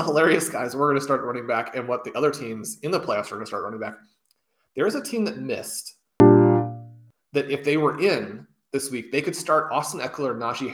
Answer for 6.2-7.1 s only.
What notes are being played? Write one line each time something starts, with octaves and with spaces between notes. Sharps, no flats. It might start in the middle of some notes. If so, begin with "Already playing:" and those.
Already playing: A#2 G3 D4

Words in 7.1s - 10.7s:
that if they were in this week, they could start Austin Ekeler, Najee